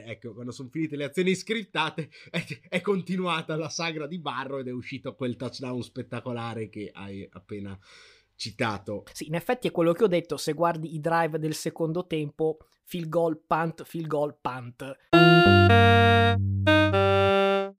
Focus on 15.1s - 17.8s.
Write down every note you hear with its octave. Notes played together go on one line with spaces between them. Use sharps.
E3 F4
G2
A#3
D#4
G3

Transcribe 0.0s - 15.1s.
Ecco, quando sono finite le azioni scriptate, è, è, continuata la sagra di Barro ed è uscito quel touchdown spettacolare che hai appena citato. Sì, in effetti è quello che ho detto. Se guardi i drive del secondo tempo, field goal, punt, field goal, punt.